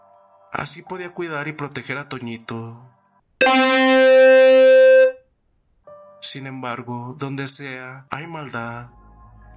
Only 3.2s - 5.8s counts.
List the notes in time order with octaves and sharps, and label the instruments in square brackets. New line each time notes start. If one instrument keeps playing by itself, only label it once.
[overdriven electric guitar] C5 G5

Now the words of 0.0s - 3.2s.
Así podía cuidar y proteger a Toñito.